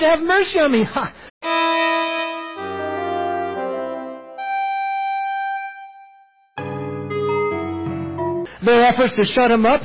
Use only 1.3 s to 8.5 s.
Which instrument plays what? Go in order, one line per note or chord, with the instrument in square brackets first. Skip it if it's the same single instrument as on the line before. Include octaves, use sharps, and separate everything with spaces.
[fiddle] E4 D#5
[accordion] F#2 G4
[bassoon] D#4
F4
[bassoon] G3 [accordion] C4
[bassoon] E4
[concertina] G5
[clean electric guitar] G2 A#2 C#3 [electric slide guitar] D4 B4 G#5 [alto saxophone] G#4
[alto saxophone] G#4
[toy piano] A#5
[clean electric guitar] F#2 F#4 F#5 [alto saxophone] E4
[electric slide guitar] C#3 F#3 D4
[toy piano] F4 E5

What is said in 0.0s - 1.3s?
have mercy on me. Ha!